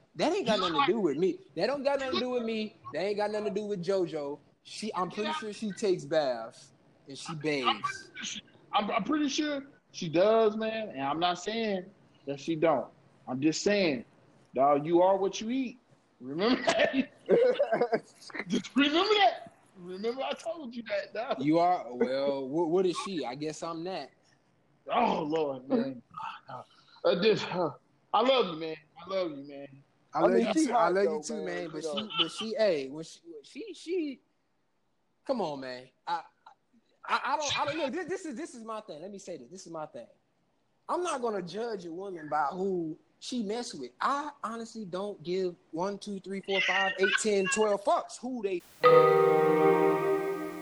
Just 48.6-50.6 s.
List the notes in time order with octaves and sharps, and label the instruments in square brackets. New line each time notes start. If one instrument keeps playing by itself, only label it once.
[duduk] D#3 [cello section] F3 D#4 G4 [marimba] B4 D#6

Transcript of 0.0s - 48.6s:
that ain't got nothing to do with me. That don't got nothing to do with me. That ain't got nothing to do with JoJo. She, I'm pretty sure she takes baths and she bathes. I'm, I'm pretty sure she does, man. And I'm not saying that she don't. I'm just saying, dog, you are what you eat. Remember that? just remember that. Remember I told you that, dog. You are well. What, what is she? I guess I'm that. Oh Lord, man. I just, uh, I love you, man. I love you, man. I I love mean, you too. I love though, you too, man, man. But she, but she, hey, when she, when she, she, come on, man. I, I, I don't, I don't know. This, this is, this is my thing. Let me say this. This is my thing. I'm not gonna judge a woman by who she mess with. I honestly don't give one, two, three, four, five, eight, ten, twelve fucks who they